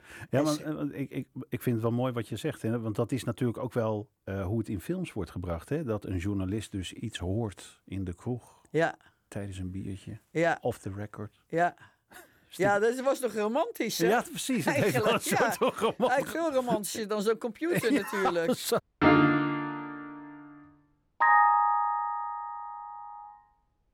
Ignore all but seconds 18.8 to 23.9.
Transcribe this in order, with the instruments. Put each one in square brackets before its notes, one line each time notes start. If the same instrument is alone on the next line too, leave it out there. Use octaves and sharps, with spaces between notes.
[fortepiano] D3 A#3 D#4 F4
[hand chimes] G#5 A#5 C6 D#6 G#6 A#6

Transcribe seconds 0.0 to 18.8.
ja Dus- maar eh, ik, ik, ik vind het wel mooi wat je zegt. Hè? Want dat is natuurlijk ook wel eh, hoe het in films wordt gebracht. Hè? Dat een journalist dus iets hoort in de kroeg ja, tijdens een biertje. ja, Off the record. ja. Ja, dat was nog romantisch, hè? Ja, precies. Het heeft wel een Eigenlijk, ja. Eigenlijk veel romantischer dan zo'n computer natuurlijk.